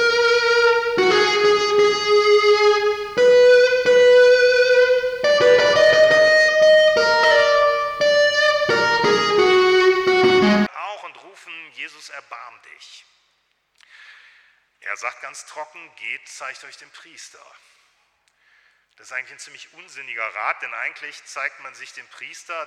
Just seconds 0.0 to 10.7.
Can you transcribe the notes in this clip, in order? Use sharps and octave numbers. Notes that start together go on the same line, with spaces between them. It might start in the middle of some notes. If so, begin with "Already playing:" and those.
Already playing: A#4
F#4
G#4
G#4
G#4
B4
B4
D5
B4
D5
D#5
D#5
D#5
D#5
A#4
D#5
D5
D5
A#4
G#4
F#4
F#4
F#4
G#3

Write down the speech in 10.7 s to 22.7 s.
auch und rufen, Jesus, erbarm dich. Er sagt ganz trocken, geht, zeigt euch den Priester. Das ist eigentlich ein ziemlich unsinniger Rat, denn eigentlich zeigt man sich dem Priester